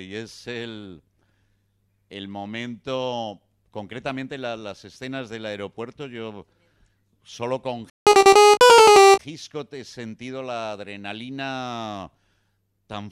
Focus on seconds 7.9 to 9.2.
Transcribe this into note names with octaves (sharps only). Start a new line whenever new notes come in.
G#4
G4
G4
G#4
B4
A#4
A4
G#4
G4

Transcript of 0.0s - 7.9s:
y es el, el momento, concretamente la- las escenas del aeropuerto, yo solo con